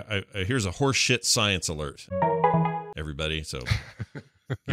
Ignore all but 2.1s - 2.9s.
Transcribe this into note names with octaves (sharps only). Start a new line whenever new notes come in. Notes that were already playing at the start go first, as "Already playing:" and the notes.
Already playing: F#2 C#5
E3 A#4
G#4 B4
E3
G#4